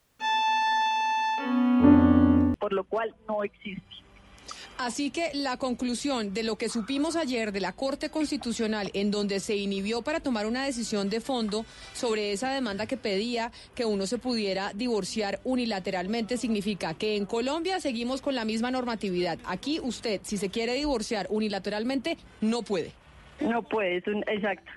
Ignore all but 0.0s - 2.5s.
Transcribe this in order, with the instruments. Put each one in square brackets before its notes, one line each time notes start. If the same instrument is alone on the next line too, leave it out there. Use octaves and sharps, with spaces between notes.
[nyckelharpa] A5
B3 C#4
[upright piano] F2 D4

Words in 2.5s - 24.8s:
por lo cual no existe. Así que la conclusión de lo que supimos ayer de la Corte Constitucional, en donde se inhibió para tomar una decisión de fondo sobre esa demanda que pedía que uno se pudiera divorciar unilateralmente, significa que en Colombia seguimos con la misma normatividad. Aquí usted, si se quiere divorciar unilateralmente, no puede. No puede, es un, exacto.